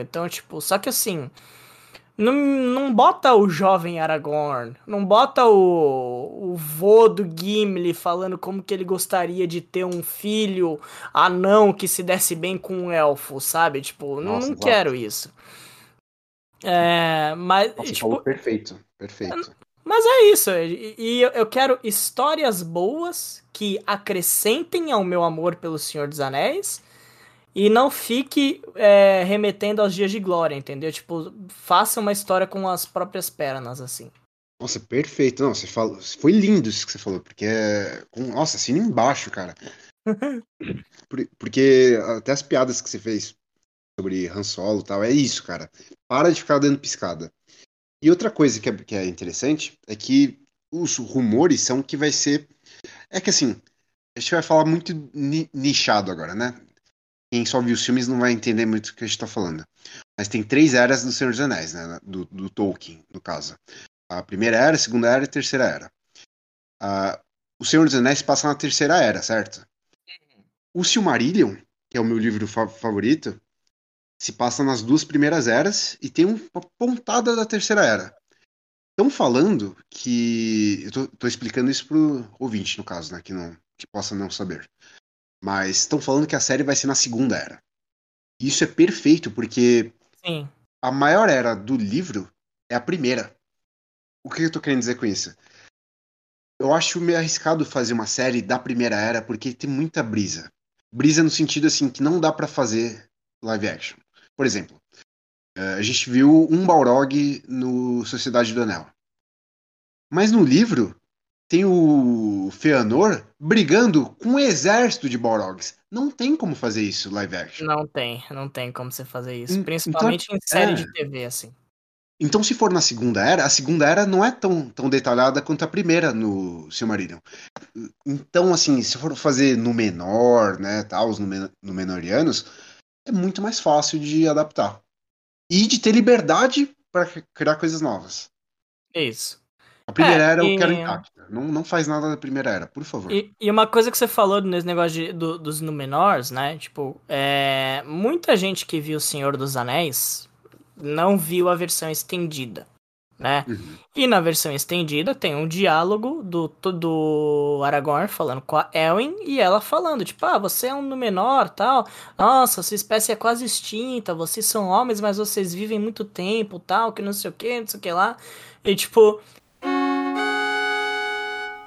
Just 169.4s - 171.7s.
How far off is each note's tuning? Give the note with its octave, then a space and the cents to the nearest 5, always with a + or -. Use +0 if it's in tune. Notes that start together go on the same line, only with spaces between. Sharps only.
C#4 +0 F#4 -20
G#4 +5 F#5 +10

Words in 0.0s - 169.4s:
Então, tipo, só que assim, não, não bota o jovem Aragorn, não bota o, o vô do Gimli falando como que ele gostaria de ter um filho anão que se desse bem com um elfo, sabe? Tipo, Nossa, não, quero isso. É, mas. Nossa, tipo, perfeito, perfeito. Mas é isso, e eu quero histórias boas que acrescentem ao meu amor pelo Senhor dos Anéis e não fique é, remetendo aos dias de glória, entendeu? Tipo, faça uma história com as próprias pernas, assim. Nossa, perfeito. Não, você falou. Foi lindo isso que você falou, porque é. Nossa, assina embaixo, cara. porque até as piadas que você fez sobre Han Solo e tal, é isso, cara. Para de ficar dando piscada. E outra coisa que é, que é interessante é que os rumores são que vai ser. É que assim, a gente vai falar muito nichado agora, né? Quem só viu os filmes não vai entender muito o que a gente está falando. Mas tem três eras do Senhor dos Anéis, né? Do, do, Tolkien, no caso. A primeira era, a segunda era e a terceira era. Uh, o Senhor dos Anéis passa na terceira era, certo? O Silmarillion, que é o meu livro fa favorito, se passa nas duas primeiras eras e tem uma pontada da terceira era. Estão falando que. Eu tô, tô, explicando isso pro ouvinte, no caso, né? Que, não, que possa não saber. Mas estão falando que a série vai ser na segunda era. Isso é perfeito, porque Sim. a maior era do livro é a primeira. O que eu tô querendo dizer com isso? Eu acho meio arriscado fazer uma série da primeira era, porque tem muita brisa. Brisa no sentido assim que não dá para fazer live action. Por exemplo, eh, a gente viu um Balrog no Sociedade do Anel. Mas no livro, tem o Feanor brigando com um exército de Balrogs. Não tem como fazer isso live action. Não tem, não tem como você fazer isso. Então, Principalmente então, em série é. de TV, assim. Então, se for na Segunda Era, a Segunda Era não é tão, tão detalhada quanto a primeira no Silmarillion. Então, assim, se for fazer no menor, né, tal, os menorianos, é muito mais fácil de adaptar. E de ter liberdade para criar coisas novas. Isso. A primeira é, era e... eu quero intacta. Não, não faz nada da primeira era, por favor. E, e uma coisa que você falou nesse negócio de, do, dos Númenors, né? Tipo, é, muita gente que viu O Senhor dos Anéis não viu a versão estendida, né? Uhum. E na versão estendida tem um diálogo do, do Aragorn falando com a Elwin e ela falando, tipo, ah, você é um Númenor, tal. Nossa, sua espécie é quase extinta, vocês são homens, mas vocês vivem muito tempo, tal, que não sei o que, não sei o que lá. E, tipo,